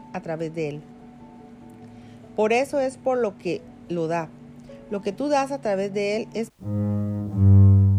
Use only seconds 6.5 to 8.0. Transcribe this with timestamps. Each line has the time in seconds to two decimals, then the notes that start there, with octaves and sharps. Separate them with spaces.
6.61 G#2
7.28 G2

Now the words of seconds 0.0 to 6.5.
a través de él. Por eso es por lo que lo da. Lo que tú das a través de él es